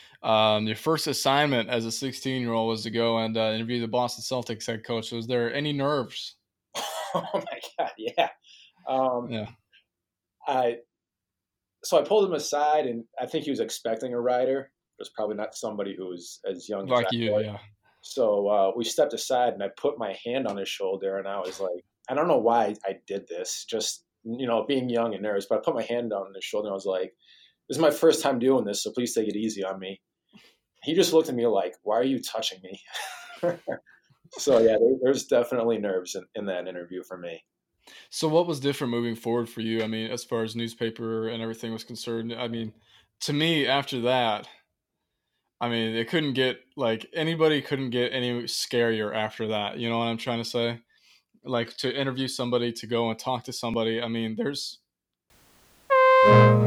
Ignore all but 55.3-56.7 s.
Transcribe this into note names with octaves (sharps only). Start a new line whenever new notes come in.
C5
A#2 G#3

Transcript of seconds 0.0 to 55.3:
Um, your first assignment as a 16 year old was to go and uh, interview the Boston Celtics head coach. Was there any nerves? oh my god, yeah, um, yeah. I so I pulled him aside, and I think he was expecting a rider. It was probably not somebody who was as young like as you, yeah. So uh, we stepped aside, and I put my hand on his shoulder, and I was like, I don't know why I did this. Just you know, being young and nervous, but I put my hand on his shoulder. and I was like, "This is my first time doing this, so please take it easy on me." he just looked at me like, "Why are you touching me?" so yeah, there, there's definitely nerves in, in that interview for me. So what was different moving forward for you? I mean, as far as newspaper and everything was concerned, I mean, to me after that, I mean, it couldn't get like anybody couldn't get any scarier after that. You know what I'm trying to say? Like to interview somebody, to go and talk to somebody. I mean, there's